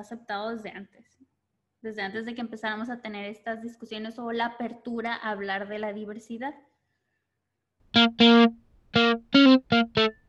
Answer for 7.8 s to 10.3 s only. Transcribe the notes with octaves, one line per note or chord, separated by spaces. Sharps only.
A#3
A#3
A#3
C#4
C4
A#3
A3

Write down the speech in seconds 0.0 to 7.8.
aceptado desde antes, desde antes de que empezáramos a tener estas discusiones o la apertura a hablar de la diversidad.